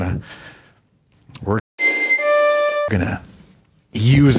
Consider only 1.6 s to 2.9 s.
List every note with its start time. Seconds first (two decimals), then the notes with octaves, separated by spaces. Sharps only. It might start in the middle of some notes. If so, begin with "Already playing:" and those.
1.81 C7
2.20 D5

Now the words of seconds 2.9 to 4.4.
going to use